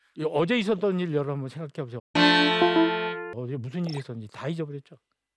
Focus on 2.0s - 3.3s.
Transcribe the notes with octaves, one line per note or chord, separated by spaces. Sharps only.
F3 A3 D4
F4
E4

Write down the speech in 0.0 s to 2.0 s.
어제 있었던 일 여러분 생각해 보세요.